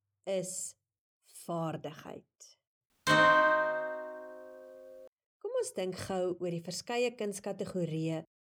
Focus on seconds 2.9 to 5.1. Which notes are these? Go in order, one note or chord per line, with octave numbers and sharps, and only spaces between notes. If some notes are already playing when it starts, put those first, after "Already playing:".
C4 D#4 F#4 C5